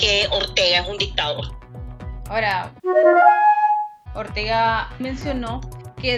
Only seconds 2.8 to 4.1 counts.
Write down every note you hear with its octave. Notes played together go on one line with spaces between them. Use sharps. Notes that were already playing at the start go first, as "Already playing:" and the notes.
F#4
D#5
F4
F5
G#5